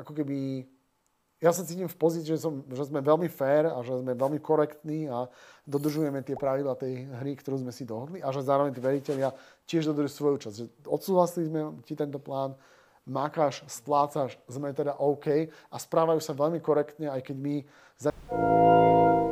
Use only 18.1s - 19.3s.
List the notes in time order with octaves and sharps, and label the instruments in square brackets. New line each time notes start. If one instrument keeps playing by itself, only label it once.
[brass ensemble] A1 A#4 B4 F5